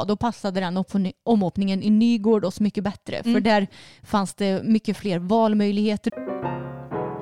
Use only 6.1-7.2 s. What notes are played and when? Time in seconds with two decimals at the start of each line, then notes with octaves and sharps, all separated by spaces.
6.12 C4 D#5
6.27 G3 C4 F#4 D5
6.42 C#2 B2 F3 C5 A5 A#5
6.91 E2 B2 D3 F#3 G#3 B3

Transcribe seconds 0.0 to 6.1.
Då passade den opp- omhoppningen i Nygård oss mycket bättre. För Mm. där fanns det mycket fler valmöjligheter.